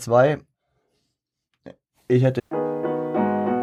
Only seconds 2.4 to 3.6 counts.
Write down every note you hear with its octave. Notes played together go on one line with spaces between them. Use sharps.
D#3 B3 G#4 B4
D#3 B3 F#4 B4
G#2 G#3 B3 D#4 F#4
B2 B3 F#4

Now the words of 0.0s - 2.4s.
zwei. Ich hätte